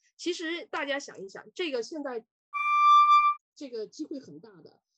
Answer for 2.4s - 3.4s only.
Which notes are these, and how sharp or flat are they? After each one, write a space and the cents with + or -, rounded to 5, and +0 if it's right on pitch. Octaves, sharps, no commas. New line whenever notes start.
D6 +10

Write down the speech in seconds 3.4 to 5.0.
这个机会很大的。